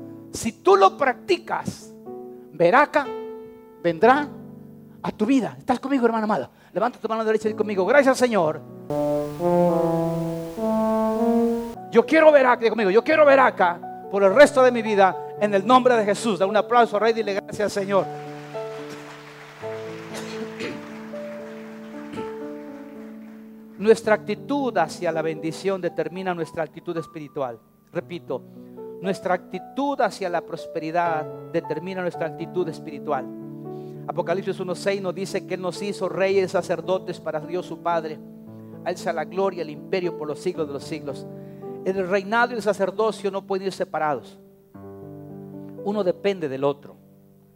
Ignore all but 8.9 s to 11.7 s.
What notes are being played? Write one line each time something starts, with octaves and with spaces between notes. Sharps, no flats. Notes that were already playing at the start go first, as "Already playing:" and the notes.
Already playing: D3
F3
E3
A3
A#3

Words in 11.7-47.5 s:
yo quiero ver acá, conmigo, yo quiero ver acá por el resto de mi vida en el nombre de Jesús. Da un aplauso, Rey, dile gracias, Señor. Nuestra actitud hacia la bendición determina nuestra actitud espiritual. Repito, nuestra actitud hacia la prosperidad determina nuestra actitud espiritual. Apocalipsis 1.6 nos dice que Él nos hizo reyes, sacerdotes para Dios su Padre. A Él sea la gloria, el imperio por los siglos de los siglos. El reinado y el sacerdocio no pueden ir separados. Uno depende del otro.